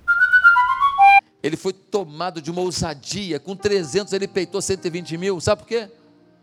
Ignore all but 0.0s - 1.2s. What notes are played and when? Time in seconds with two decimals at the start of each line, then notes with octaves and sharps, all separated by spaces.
0.08 F6
0.19 F#6
0.32 F#6
0.43 F6
0.56 B5
0.68 C6
0.80 C#6
0.98 G5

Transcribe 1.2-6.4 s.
ele foi tomado de uma ousadia, com 300 ele peitou 120 mil, sabe por quê?